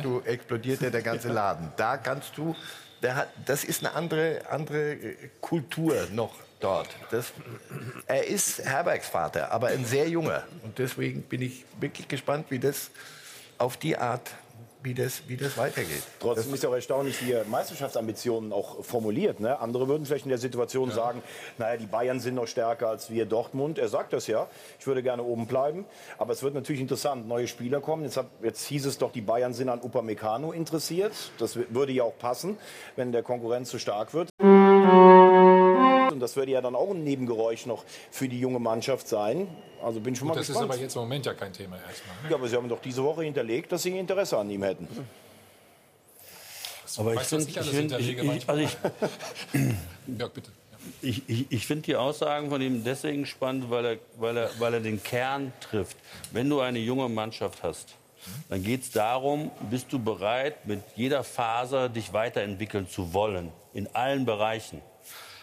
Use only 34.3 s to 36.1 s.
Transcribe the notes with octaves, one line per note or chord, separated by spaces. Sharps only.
G3
F#3
F#3
C4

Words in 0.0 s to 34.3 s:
du, explodiert ja der ganze Laden. Da kannst du, hat, das ist eine andere, andere äh, Kultur noch dort. Das, er ist Herbergsvater, aber ein sehr junger. Und deswegen bin ich wirklich gespannt, wie das auf die Art wie das, wie das weitergeht. Trotzdem ist ja auch erstaunlich, wie er Meisterschaftsambitionen auch formuliert. Ne? Andere würden vielleicht in der Situation sagen, naja, die Bayern sind noch stärker als wir Dortmund. Er sagt das ja. Ich würde gerne oben bleiben. Aber es wird natürlich interessant. Neue Spieler kommen. Jetzt, hat, jetzt hieß es doch, die Bayern sind an Upamecano interessiert. Das würde ja auch passen, wenn der Konkurrenz zu stark wird.